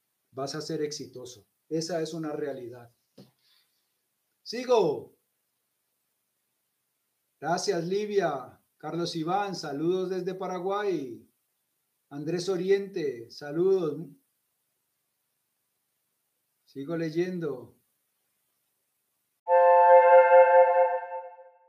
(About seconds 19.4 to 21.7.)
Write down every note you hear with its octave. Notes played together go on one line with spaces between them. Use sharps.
C5 F5 A5